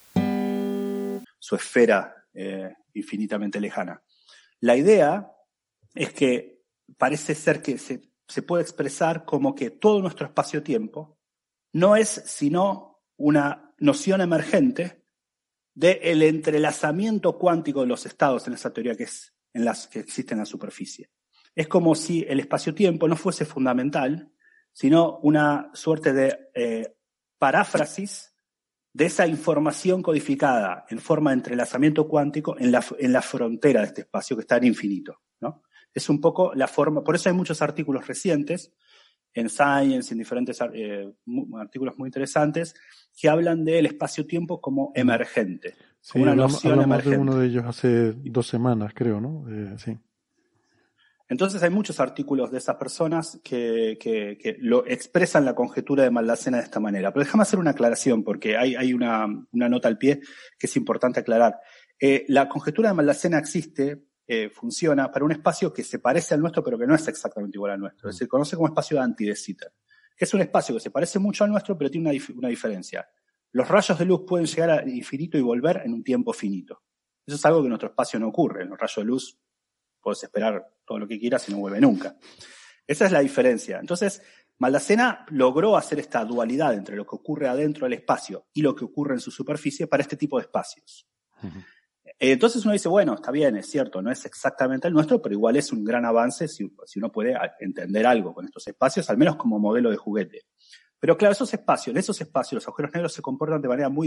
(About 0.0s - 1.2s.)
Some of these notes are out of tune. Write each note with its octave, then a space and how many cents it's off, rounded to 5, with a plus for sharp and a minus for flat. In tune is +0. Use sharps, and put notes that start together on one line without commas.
G3 +35 B3 +0